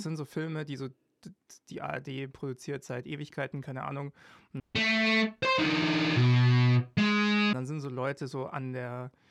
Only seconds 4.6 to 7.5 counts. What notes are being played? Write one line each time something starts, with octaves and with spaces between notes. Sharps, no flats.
A3
C5 C6
D3 D#4
B2
G#3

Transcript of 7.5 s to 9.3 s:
dann sind so Leute so an der